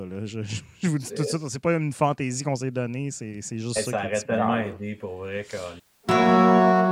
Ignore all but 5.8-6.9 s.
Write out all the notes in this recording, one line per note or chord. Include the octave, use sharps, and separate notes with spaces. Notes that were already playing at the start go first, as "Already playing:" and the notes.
F#3 A#3 E4 F#4 C#5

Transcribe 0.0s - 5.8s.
Là. Je, je- je vous dis tout de suite, c'est pas une fantaisie qu'on s'est donnée, c'est c'est juste ça. ça aurait tellement aidé pour vrai.